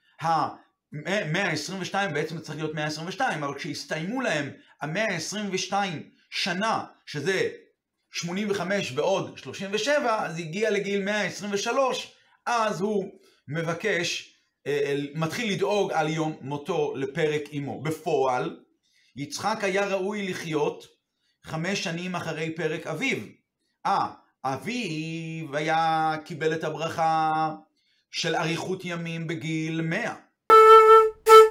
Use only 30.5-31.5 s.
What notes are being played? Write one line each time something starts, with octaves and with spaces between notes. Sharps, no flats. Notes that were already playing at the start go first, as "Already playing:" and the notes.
Already playing: A4
A4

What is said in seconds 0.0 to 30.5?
ה-122, בעצם צריך להיות 122, אבל כשהסתיימו להם ה-122 שנה, שזה 85 ועוד 37, אז הגיע לגיל 123, אז הוא מבקש, אה, מתחיל לדאוג על יום מותו לפרק אמו. בפועל, יצחק היה ראוי לחיות חמש שנים אחרי פרק אביו. אה, אביו היה, קיבל את הברכה של אריכות ימים בגיל 100.